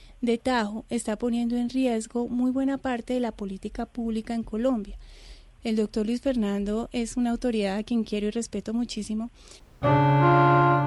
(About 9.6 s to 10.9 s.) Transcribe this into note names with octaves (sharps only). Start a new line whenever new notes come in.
C#3 D4
F4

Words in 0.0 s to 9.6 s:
de Tajo, está poniendo en riesgo muy buena parte de la política pública en Colombia. El doctor Luis Fernando es una autoridad a quien quiero y respeto muchísimo